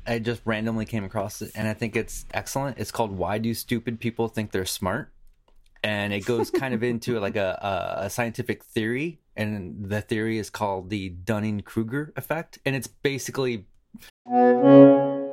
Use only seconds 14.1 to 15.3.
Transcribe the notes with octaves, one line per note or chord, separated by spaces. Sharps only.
B2 B3
C#3 C#4